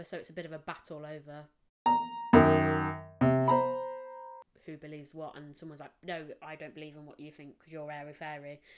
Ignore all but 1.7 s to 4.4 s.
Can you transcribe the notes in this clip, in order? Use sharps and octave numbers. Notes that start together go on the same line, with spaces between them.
A#5
F#2 D#3
C3
C5 A#5 B5